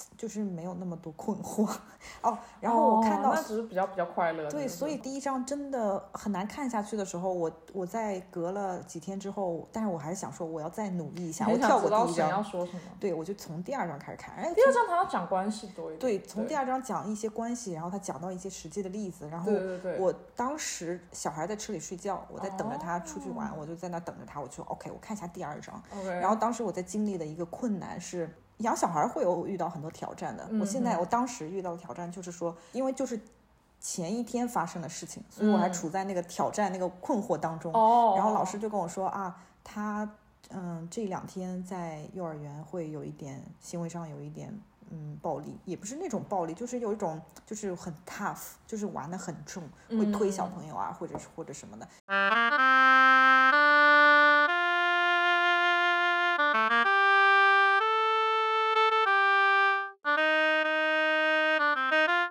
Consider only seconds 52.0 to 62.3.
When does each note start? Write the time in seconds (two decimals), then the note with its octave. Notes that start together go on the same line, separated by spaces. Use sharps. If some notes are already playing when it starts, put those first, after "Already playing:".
52.10 G3
52.30 A3
52.35 A#3
52.50 D4
52.58 C4
53.53 D4
54.48 F4
56.38 D4
56.54 A3
56.70 A#3
56.85 G4
57.80 A4
58.76 A4
58.91 A4
59.06 G4
60.06 D4
60.17 D#4
60.65 D#4
61.59 D4
61.76 C4
61.92 D#4
62.08 F4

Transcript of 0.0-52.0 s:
就是没有那么多困惑哦。然后我看到哦那只是比较比较快乐，对，所以第一章真的很难看下去的时候，我我在隔了几天之后，但是我还是想说我要再努力一下，我跳过第一章，要说什么。对我就从第二章开始看，哎，第二章他要讲关系多一点，对，从第二章讲一些关系，然后他讲到一些实际的例子，然后 我当时小孩在车里睡觉，我在等着他出去玩，哦我就在那等着他，我就 OK，我看一下第二章。OK，然后当时我在经历的一个困难是，养小孩会有遇到很多挑战的。嗯我现在嗯我当时遇到的挑战就是说，因为就是前一天发生的事情，所以我还嗯处在那个挑战、那个困惑当中。哦，然后老师就跟我说啊，他嗯这两天在幼儿园会有一点行为上有一点 嗯暴力，也不是那种暴力，就是有一种就是很 tough，就是玩的很重，会推小朋友啊，或者是或者什么的。